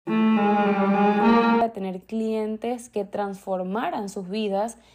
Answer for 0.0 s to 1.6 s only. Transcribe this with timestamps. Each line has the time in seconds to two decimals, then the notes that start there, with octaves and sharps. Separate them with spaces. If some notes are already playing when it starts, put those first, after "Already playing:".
0.08 A3
0.37 G#3
0.66 G3
0.94 G#3
1.24 A#3